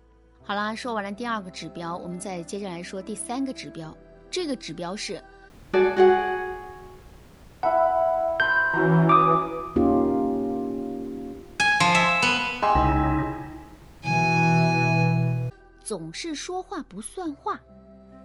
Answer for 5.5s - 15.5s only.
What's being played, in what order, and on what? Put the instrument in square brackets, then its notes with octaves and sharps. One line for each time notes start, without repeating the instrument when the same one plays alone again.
[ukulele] F#4 G#4 A4 D5
F#4 G#4 F#5
[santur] E4 E5 B5 [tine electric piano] F#5
[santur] C5 B5 [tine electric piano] G6
[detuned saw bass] E3 [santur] C#4 F#4 A#5
[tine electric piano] D6 D#6
[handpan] A#3 C#4 D#4 F4 G4
[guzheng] G#5
F3
E5
B3
[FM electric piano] G#3 G4 E6 [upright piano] D#5 G#5 C6
[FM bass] C2 [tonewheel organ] C#3 D#4 E4
[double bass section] B2 E3 [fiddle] G#5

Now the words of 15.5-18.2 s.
总是说话不算话。